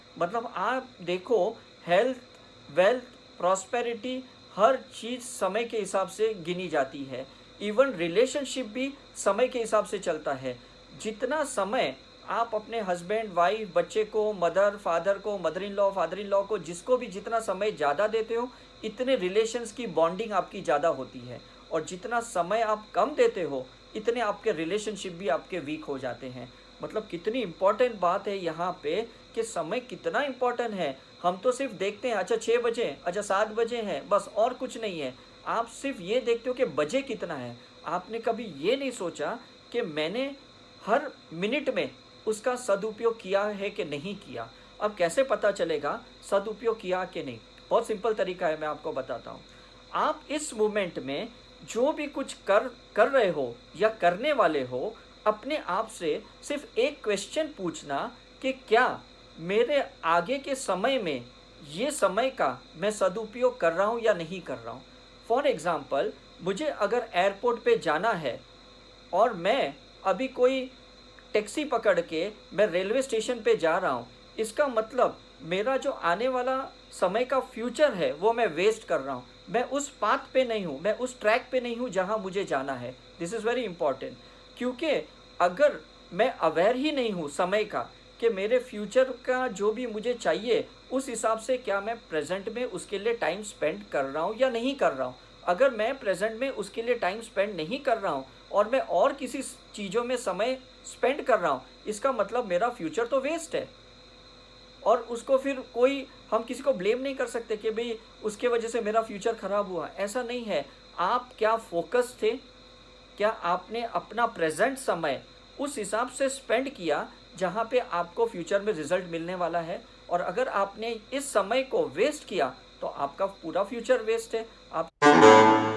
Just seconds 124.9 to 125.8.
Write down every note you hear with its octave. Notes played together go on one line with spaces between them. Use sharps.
D3
E2
A2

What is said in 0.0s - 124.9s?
मतलब आप देखो हेल्थ वेल्थ प्रॉस्पेरिटी हर चीज़ समय के हिसाब से गिनी जाती है। इवन रिलेशनशिप भी समय के हिसाब से चलता है। जितना समय आप अपने हस्बैंड वाइफ बच्चे को मदर फादर को mother in law father in law को, जिसको भी जितना समय ज़्यादा देते हो, इतने रिलेशंस की बॉन्डिंग आपकी ज़्यादा होती है। और जितना समय आप कम देते हो, इतने आपके रिलेशनशिप भी आपके वीक हो जाते हैं। मतलब कितनी इम्पोर्टेंट बात है यहाँ पे कि समय कितना इम्पोर्टेंट है। हम तो सिर्फ़ देखते हैं अच्छा छः बजे अच्छा सात बजे हैं, बस और कुछ नहीं है। आप सिर्फ़ ये देखते हो कि बजे कितना है। आपने कभी ये नहीं सोचा कि मैंने हर मिनट में उसका सदुपयोग किया है कि नहीं किया? अब कैसे पता चलेगा सदुपयोग किया कि नहीं? बहुत सिंपल तरीका है, मैं आपको बताता हूँ। आप इस मोमेंट में जो भी कुछ कर कर रहे हो या करने वाले हो, अपने आप से सिर्फ़ एक क्वेश्चन पूछना कि क्या मेरे आगे के समय में ये समय का मैं सदुपयोग कर रहा हूँ या नहीं कर रहा हूँ? फॉर एग्ज़ाम्पल मुझे अगर एयरपोर्ट पे जाना है और मैं अभी कोई टैक्सी पकड़ के मैं रेलवे स्टेशन पे जा रहा हूँ, इसका मतलब मेरा जो आने वाला समय का फ्यूचर है, वो मैं वेस्ट कर रहा हूँ। मैं उस पाथ पे नहीं हूँ, मैं उस ट्रैक पे नहीं हूँ जहाँ मुझे जाना है। दिस इज़ वेरी इंपॉर्टेंट क्योंकि अगर मैं अवेयर ही नहीं हूँ समय का कि मेरे फ्यूचर का जो भी मुझे चाहिए, उस हिसाब से क्या मैं प्रेजेंट में उसके लिए टाइम स्पेंड कर रहा हूँ या नहीं कर रहा हूँ? अगर मैं प्रेजेंट में उसके लिए टाइम स्पेंड नहीं कर रहा हूँ और मैं और किसी चीज़ों में समय स्पेंड कर रहा हूँ, इसका मतलब मेरा फ्यूचर तो वेस्ट है। और उसको फिर कोई, हम किसी को ब्लेम नहीं कर सकते कि भाई उसके वजह से मेरा फ्यूचर ख़राब हुआ। ऐसा नहीं है। आप क्या फोकस थे? क्या आपने अपना प्रेजेंट समय उस हिसाब से स्पेंड किया जहाँ पे आपको फ्यूचर में रिज़ल्ट मिलने वाला है? और अगर आपने इस समय को वेस्ट किया तो आपका पूरा फ्यूचर वेस्ट है। आप